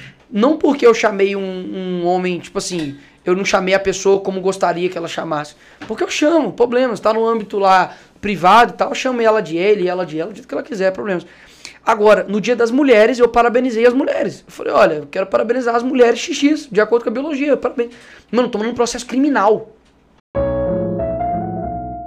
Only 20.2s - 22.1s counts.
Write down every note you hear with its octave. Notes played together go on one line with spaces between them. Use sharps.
B1 C#5
A2 F3 G#3
B1 E5
F5
A2 F3 G#3
F#5
E5
B1 F5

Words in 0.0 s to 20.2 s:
não porque eu chamei um, um homem, tipo assim, eu não chamei a pessoa como gostaria que ela chamasse. Porque eu chamo, problemas, tá no âmbito lá privado e tal, eu chamei ela de ele, ela de ela, do jeito que ela quiser, problemas. Agora, no dia das mulheres, eu parabenizei as mulheres. Eu falei, olha, eu quero parabenizar as mulheres XX, de acordo com a biologia. Parabéns. Mano, tô num processo criminal.